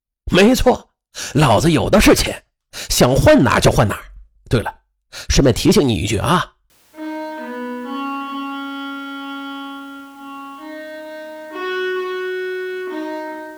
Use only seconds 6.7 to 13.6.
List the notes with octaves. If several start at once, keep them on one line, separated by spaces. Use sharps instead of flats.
D#4
B3
C#4
C#4
C#4
D#4
F#4
F#4
D#4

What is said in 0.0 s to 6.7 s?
没错，老子有的是钱。”想换哪就换哪。对了，顺便提醒你一句啊，